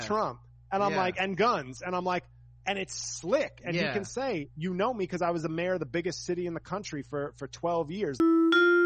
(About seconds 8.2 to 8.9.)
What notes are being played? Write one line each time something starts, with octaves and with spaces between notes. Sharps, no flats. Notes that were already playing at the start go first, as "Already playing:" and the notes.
Already playing: E4
F4